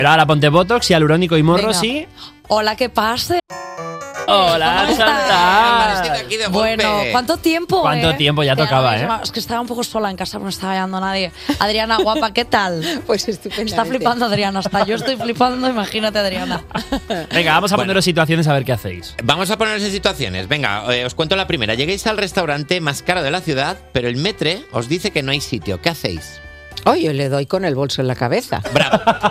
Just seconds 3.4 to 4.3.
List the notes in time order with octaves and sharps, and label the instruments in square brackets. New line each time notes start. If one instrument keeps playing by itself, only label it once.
[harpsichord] F#3 A5 [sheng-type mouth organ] F4
[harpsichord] E3 [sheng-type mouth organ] D5
[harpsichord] C#4
[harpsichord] C#4 G4 B4 [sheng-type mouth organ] C#5 D#5 F#5